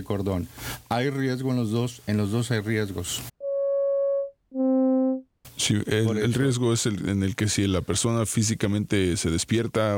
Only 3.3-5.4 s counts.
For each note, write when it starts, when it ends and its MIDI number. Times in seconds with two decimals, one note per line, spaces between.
3.43 4.24 73
4.54 5.16 60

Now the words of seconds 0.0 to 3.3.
cordón. Hay riesgo en los dos. En los dos hay riesgos.